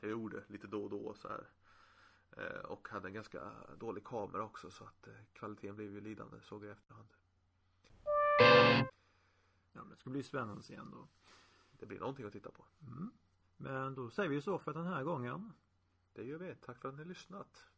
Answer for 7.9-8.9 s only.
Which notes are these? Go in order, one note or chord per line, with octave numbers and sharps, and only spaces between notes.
D5
A#2 C#3 B4 C5